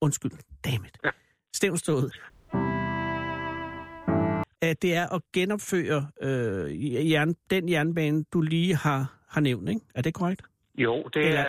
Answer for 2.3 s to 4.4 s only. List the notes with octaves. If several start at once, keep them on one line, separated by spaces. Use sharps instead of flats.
E2 C3 G3 E4
A1 G2 E3 A3 D4 E4